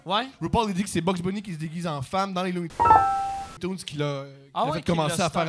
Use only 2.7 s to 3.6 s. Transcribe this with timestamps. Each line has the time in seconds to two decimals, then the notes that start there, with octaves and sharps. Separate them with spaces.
2.80 A#5
2.85 E6
2.90 A5
2.95 G5